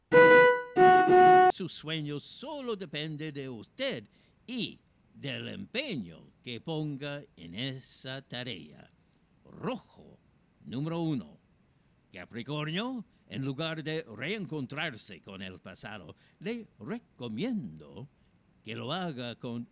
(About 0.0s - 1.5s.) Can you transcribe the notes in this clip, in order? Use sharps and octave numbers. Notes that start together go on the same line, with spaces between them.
B4
F#4
F#4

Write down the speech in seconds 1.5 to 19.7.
sus sueños solo depende de usted y del empeño que ponga en esa tarea. Rojo, número uno. Capricornio, en lugar de reencontrarse con el pasado, le recomiendo que lo haga con